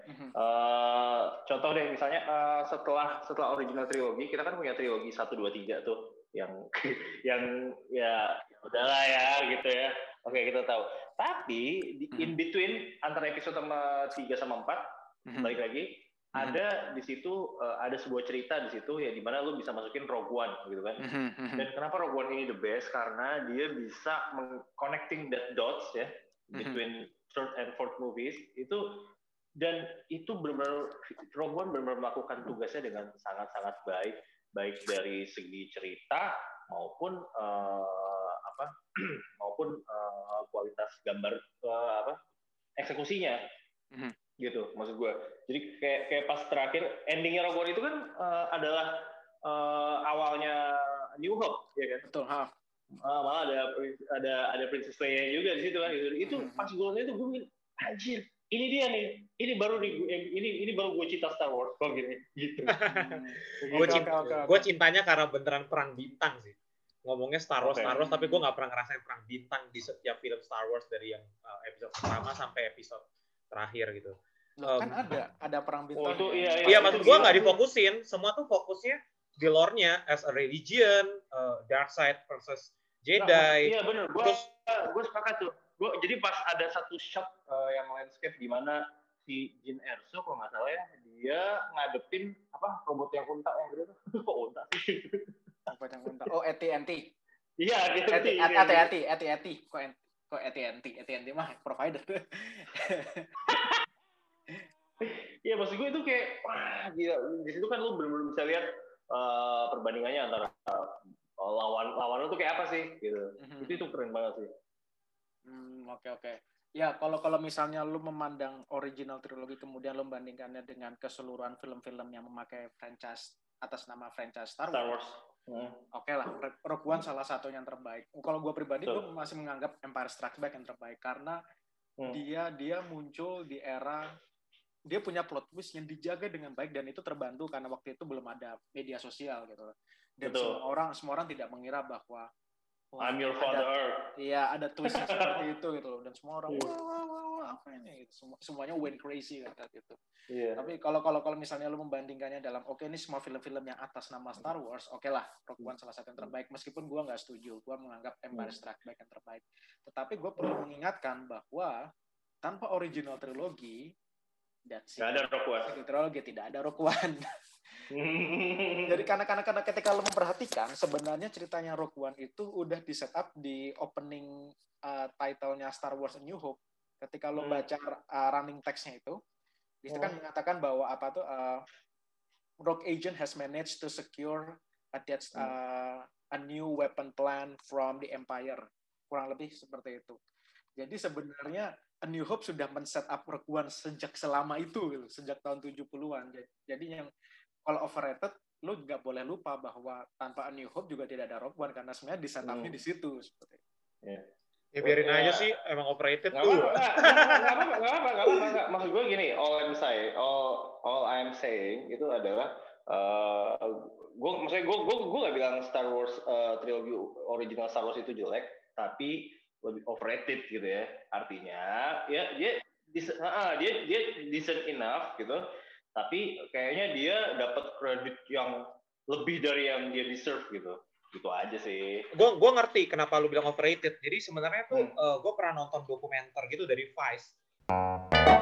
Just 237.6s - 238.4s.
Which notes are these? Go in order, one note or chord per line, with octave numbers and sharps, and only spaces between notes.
F#2
D#2 B3 D5
A3 F#4 F#5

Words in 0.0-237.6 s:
Mhm. Eh, contoh deh misalnya eh, setelah setelah original trilogi kita kan punya trilogi 1 2 3 tuh yang yang ya udahlah ya gitu ya. Oke, kita tahu. Tapi di in between antara episode sama 3 sama 4 Mhm. balik lagi Mhm. Ada di situ eh, ada sebuah cerita di situ ya di mana lu bisa masukin Rogue One gitu kan. Mhm, mhm. Dan kenapa Rogue One ini the best? Karena dia bisa connecting that dots ya Mhm. between third and fourth movies itu dan itu benar-benar Rogue One benar-benar melakukan tugasnya dengan sangat-sangat baik baik dari segi cerita maupun eh, apa maupun eh, kualitas gambar eh, apa eksekusinya Mhm. Gitu maksud gue jadi kayak kayak pas terakhir endingnya Rogue One itu kan eh, adalah eh, awalnya New Hope ya kan Betul, ha. Ah, malah ada ada ada Princess Leia juga di situ kan gitu. Itu Mhm. pas gue nonton itu gue bilang, anjir, ini dia nih. Ini baru nih gue- ini ini baru gue cinta Star Wars kok gini gitu. Hmm. Gue cinta, gue cintanya karena beneran perang bintang sih. Ngomongnya Star Wars, Oke. Star Wars, tapi gue nggak pernah ngerasain perang bintang di setiap film Star Wars dari yang uh, episode pertama sampai episode terakhir gitu. Loh, kan Um, ada ada perang bintang. Oh, itu ya. iya, Iya, itu maksud gue gila nggak difokusin. Semua tuh fokusnya di lore-nya as a religion, uh, dark side versus Jedi. Iya bener. Gue Terus- gue sepakat tuh. Gue jadi pas ada satu shot eh, yang landscape di mana si Jin Erso kalau nggak salah ya dia ngadepin apa robot yang unta yang tuh kok unta sih Apa yang unta? Oh, AT&T. iya gitu AT- sih AT&T, AT&T. Kok en- kok AT&T? AT&T mah provider. Iya maksud gue itu kayak wah gila di situ kan lu benar-benar bisa lihat eh, perbandingannya antara eh, lawan lawan lu tuh kayak apa sih gitu. Mhm. Itu itu keren banget sih. Hmm, oke oke. Ya, kalau kalau misalnya lu memandang original trilogi kemudian lu membandingkannya dengan keseluruhan film-film yang memakai franchise atas nama franchise Star Wars. Star Wars. Hmm. Oke lah, Rogue One salah satunya yang terbaik. Kalau gue pribadi, gue masih menganggap Empire Strikes Back yang terbaik karena Hmm. dia dia muncul di era dia punya plot twist yang dijaga dengan baik dan itu terbantu karena waktu itu belum ada media sosial gitu. Dan Betul. semua orang semua orang tidak mengira bahwa wah, I'm your father. Iya, ada twist seperti itu gitu loh. Dan semua orang Iya. wah wah, wah apa ini gitu. Semua, semuanya went crazy kan saat itu. Iya. Tapi kalau kalau kalau misalnya lu membandingkannya dalam oke ini semua film-film yang atas nama Star Wars, oke lah Rogue One salah satu yang terbaik. Meskipun gua nggak setuju, gua menganggap Empire Strikes Back yang terbaik. Tetapi gue perlu mengingatkan bahwa tanpa original trilogi That's Nggak ada Rogue One. Trilogy tidak ada Rogue One. Jadi karena karena karena ketika lo memperhatikan sebenarnya ceritanya Rogue One itu udah di setup di opening uh, title-nya Star Wars A New Hope. Ketika lo Hmm. baca uh, running text-nya itu, itu kan mengatakan bahwa apa tuh uh, Rogue Agent has managed to secure a, that's, uh, a new weapon plan from the Empire. Kurang lebih seperti itu. Jadi sebenarnya A New Hope sudah men-set up Rogue One sejak selama itu, gitu, sejak tahun 70-an. Jadi- yang kalau overrated, lu nggak boleh lupa bahwa tanpa A New Hope juga tidak ada Rogue One karena sebenarnya di setupnya Hmm. di situ. Seperti itu. Ya biarin Ya. aja sih, emang overrated Nggak tuh. nggak apa-apa, nggak apa-apa. Maksud gue gini, all I'm saying, all all I'm saying itu adalah, eh gue maksudnya gue gue gue nggak bilang Star Wars eh, trilogi original Star Wars itu jelek, tapi lebih overrated gitu ya. Artinya, ya dia dis- ah, dia dia decent enough gitu, tapi kayaknya dia dapat kredit yang lebih dari yang dia deserve gitu. Gitu aja sih. gue gue ngerti kenapa lu bilang overrated. Jadi sebenarnya tuh Hmm. gue pernah nonton dokumenter gitu dari Vice